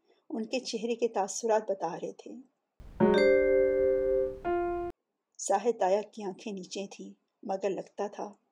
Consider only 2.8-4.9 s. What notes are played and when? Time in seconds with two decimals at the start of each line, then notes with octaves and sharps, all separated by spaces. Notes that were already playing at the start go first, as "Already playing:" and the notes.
3.00 F#3 G#3
3.14 D4 G4 C5
4.45 F4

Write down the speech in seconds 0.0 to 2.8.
ان کے چہرے کے تاثرات بتا رہے تھے۔